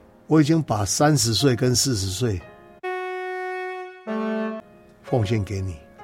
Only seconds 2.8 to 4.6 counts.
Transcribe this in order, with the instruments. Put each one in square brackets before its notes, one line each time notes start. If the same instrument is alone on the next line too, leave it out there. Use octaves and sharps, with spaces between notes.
[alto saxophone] F#4
[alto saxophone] G3 [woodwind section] A3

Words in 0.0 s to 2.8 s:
我已经把三十岁跟四十岁